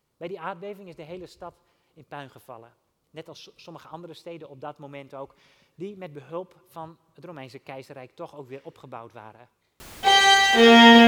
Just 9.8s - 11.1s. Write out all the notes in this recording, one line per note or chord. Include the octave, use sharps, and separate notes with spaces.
G4 G5
A#3 A#4